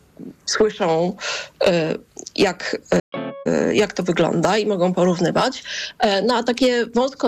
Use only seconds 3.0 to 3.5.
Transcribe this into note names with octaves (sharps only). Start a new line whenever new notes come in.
C#3 F3 A3 C4 C#5